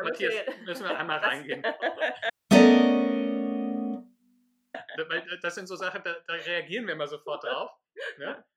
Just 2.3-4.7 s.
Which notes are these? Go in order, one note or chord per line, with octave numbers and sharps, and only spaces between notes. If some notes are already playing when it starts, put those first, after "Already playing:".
A3 B3 C#4 A#4 D5 D#5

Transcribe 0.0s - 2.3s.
Matthias, müssen wir einmal reingehen.